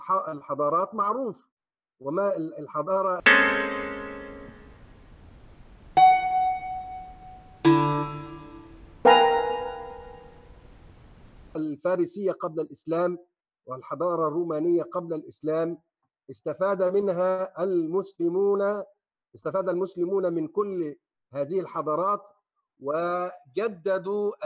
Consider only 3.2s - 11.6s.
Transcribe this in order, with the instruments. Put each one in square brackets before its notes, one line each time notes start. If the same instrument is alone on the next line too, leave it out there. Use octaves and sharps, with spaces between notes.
[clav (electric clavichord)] G#3 A#3 C4 C#4 A4
[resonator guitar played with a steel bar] F#5
D3 E4
[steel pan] A#4 B4 F5 G5 G#5 A#5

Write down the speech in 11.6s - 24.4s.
الفارسية قبل الإسلام والحضارة الرومانية قبل الإسلام استفاد منها المسلمون استفاد المسلمون من كل هذه الحضارات وجددوا